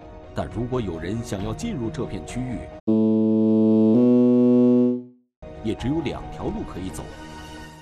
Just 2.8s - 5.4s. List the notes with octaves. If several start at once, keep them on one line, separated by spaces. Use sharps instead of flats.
A2
B2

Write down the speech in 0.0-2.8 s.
但如果有人想要进入这片区域，